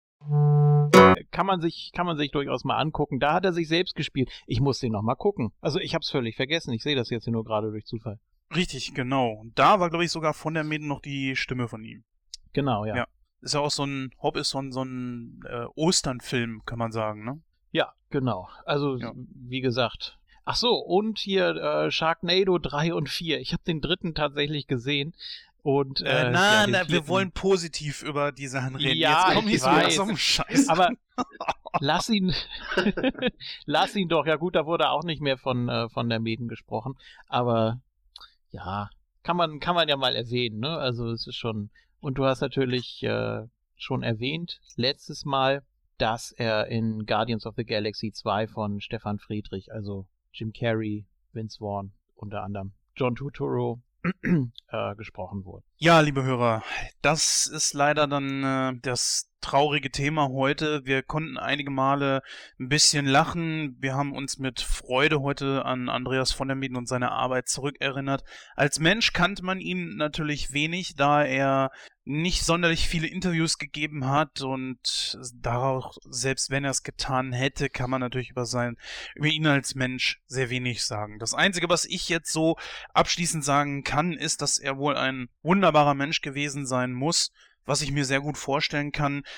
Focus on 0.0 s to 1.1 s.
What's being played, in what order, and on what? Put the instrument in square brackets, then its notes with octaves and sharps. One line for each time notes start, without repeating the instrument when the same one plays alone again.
[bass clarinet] D3
[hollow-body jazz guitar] F#2 F#3 [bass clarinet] B4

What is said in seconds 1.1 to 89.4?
kann man sich kann man sich durchaus mal angucken. Da hat er sich selbst gespielt. Ich muss den noch mal gucken. Also ich habe es völlig vergessen. Ich sehe das jetzt hier nur gerade durch Zufall. Richtig, genau. Und da war, glaube ich, sogar von der Mäden noch die Stimme von ihm. Genau, ja. Ja. Ist ja auch so ein, Hop ist so ein, so ein äh, Osternfilm, kann man sagen, ne? Ja, genau. Also Ja. wie gesagt. Ach so, und hier äh, Sharknado 3 und 4. Ich habe den dritten tatsächlich gesehen und Äh, äh, na, ja, na, wir wollen positiv über die Sachen reden. Ja, Jetzt komm ich nicht weiß. so Scheiß. aber lass ihn lass ihn doch. Ja gut, da wurde auch nicht mehr von äh, von der Mäden gesprochen, aber ja, kann man kann man ja mal erwähnen, ne? Also es ist schon und du hast natürlich äh, schon erwähnt letztes Mal, dass er in Guardians of the Galaxy 2 von Stefan Friedrich, also Jim Carrey, Vince Vaughn unter anderem, John Turturro äh, gesprochen wurde. Ja, liebe Hörer, das ist leider dann äh, das traurige Thema heute. Wir konnten einige Male ein bisschen lachen. Wir haben uns mit Freude heute an Andreas von der Mieten und seine Arbeit zurückerinnert. Als Mensch kannte man ihn natürlich wenig, da er nicht sonderlich viele Interviews gegeben hat und darauf, selbst wenn er es getan hätte, kann man natürlich über sein, über ihn als Mensch sehr wenig sagen. Das Einzige, was ich jetzt so abschließend sagen kann, ist, dass er wohl ein wunderbarer Mensch gewesen sein muss, was ich mir sehr gut vorstellen kann.